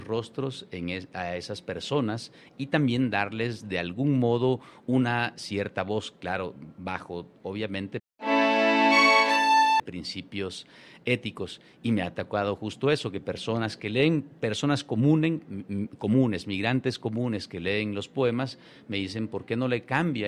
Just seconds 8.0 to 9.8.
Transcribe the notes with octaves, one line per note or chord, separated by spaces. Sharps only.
A3 C#4 E4 A4
C#6
A5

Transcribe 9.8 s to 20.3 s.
principios éticos. Y me ha atacado justo eso, que personas que leen, personas comunes, comunes, migrantes comunes que leen los poemas, me dicen, ¿por qué no le cambia